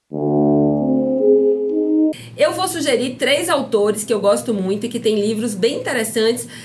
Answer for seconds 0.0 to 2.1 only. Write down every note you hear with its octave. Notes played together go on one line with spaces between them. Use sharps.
D2
C4
G#4
D#4